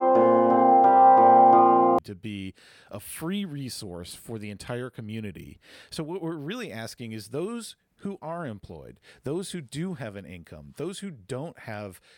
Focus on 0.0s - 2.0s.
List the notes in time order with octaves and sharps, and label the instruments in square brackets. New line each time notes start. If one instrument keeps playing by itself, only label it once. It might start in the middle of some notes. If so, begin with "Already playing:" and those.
Already playing: [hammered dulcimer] G3 C4 F4 C5
A#2
C4
G3
A#2
F3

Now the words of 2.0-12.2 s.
to be a free resource for the entire community. So what we're really asking is those who are employed, those who do have an income, those who don't have